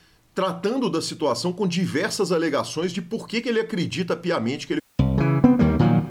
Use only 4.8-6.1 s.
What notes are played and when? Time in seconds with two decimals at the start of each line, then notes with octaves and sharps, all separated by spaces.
4.99 C2
5.18 C#3 E3
5.44 B3 C4
5.59 D#2 D#3 G3 A#3
5.79 A#2 D#3 F3 F#3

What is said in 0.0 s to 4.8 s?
tratando da situação com diversas alegações de por que, que ele acredita piamente que ele